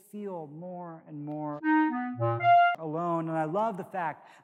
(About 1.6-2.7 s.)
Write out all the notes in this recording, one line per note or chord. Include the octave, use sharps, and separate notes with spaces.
D#4
B3
A#2
F5